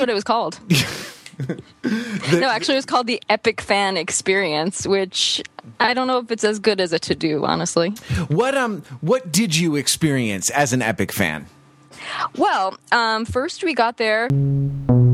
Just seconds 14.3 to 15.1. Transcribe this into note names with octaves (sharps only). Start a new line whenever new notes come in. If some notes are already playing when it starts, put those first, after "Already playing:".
Already playing: C#3
B2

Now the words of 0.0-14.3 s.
what it was called. no, actually, it was called the Epic Fan Experience, which I don't know if it's as good as a to do, honestly. What um what did you experience as an Epic fan? Well, um, first we got there